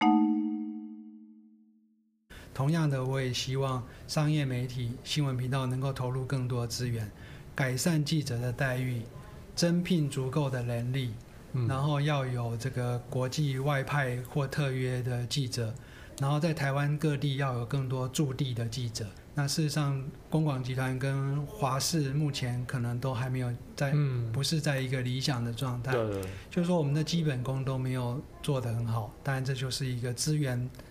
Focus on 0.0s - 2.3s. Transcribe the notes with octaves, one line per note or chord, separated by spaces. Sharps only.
A3 A#3 D#4 F#5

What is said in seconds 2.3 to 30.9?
同样的，我也希望商业媒体新闻频道能够投入更多资源。改善记者的待遇，增聘足够的人力，嗯、然后要有这个国际外派或特约的记者，然后在台湾各地要有更多驻地的记者。那事实上，公广集团跟华视目前可能都还没有在，嗯、不是在一个理想的状态。对，就是说我们的基本功都没有做得很好，当然这就是一个资源